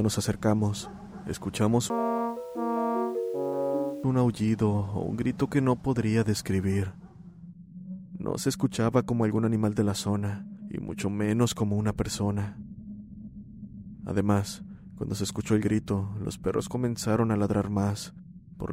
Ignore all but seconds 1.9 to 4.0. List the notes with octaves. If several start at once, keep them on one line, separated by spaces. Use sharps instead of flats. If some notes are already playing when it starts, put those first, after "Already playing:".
Already playing: A#3 G4 C#5
E5
A#5
B4
A#3 E4
E5
F#4
A#4
C#3 F#4
C#5
D4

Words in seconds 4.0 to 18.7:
un aullido o un grito que no podría describir. No se escuchaba como algún animal de la zona, y mucho menos como una persona. Además, cuando se escuchó el grito, los perros comenzaron a ladrar más, por